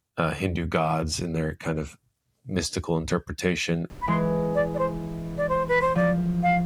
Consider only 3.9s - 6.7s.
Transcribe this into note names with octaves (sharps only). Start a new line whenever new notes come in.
B5
E3 G#3 C6
D5
D5
C5
D5
C5
B4
C5
F3 D5
F5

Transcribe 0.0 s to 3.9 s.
uh, Hindu gods and their kind of mystical interpretation.